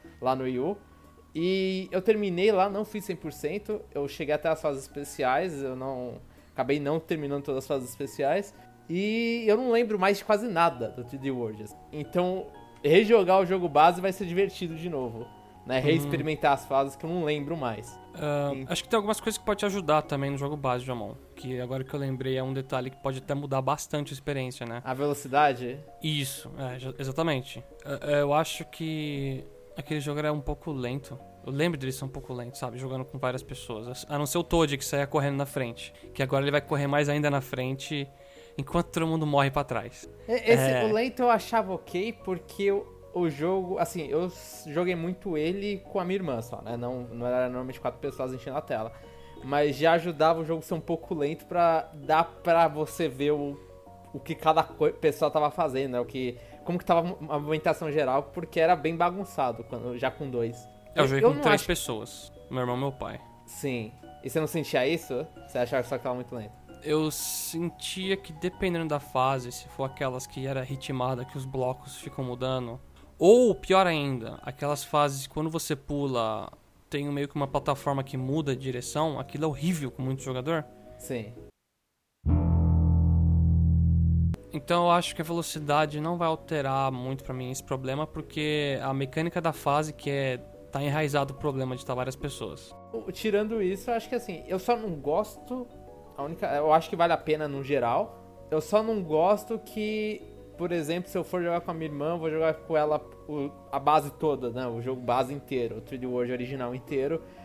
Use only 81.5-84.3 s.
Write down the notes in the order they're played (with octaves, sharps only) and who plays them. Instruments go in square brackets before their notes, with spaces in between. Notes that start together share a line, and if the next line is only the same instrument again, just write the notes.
[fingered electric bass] E1 E2 F3 D4